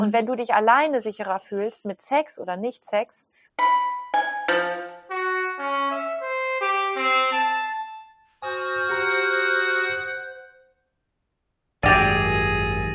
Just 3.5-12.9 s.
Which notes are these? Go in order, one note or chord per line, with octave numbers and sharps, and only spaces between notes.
B5
G#5
F3
F#4
C#4
E5
C5
G4
C4
A5
F#4 C5 G#5 D#6 F6
G4 F#5 A#5
G#1 F#2 G4 G#4 D5 A6 A#6 D#7